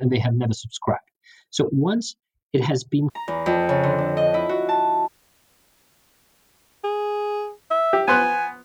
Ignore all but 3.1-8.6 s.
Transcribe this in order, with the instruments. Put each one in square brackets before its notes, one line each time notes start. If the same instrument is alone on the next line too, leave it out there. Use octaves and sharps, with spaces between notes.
[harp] A#5
E2
F2
C#3
D3
D4
D#5
E4
F#4
A5
[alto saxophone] G#4
E5
[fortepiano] G4
[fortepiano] B3 C6 F#6 [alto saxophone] G#5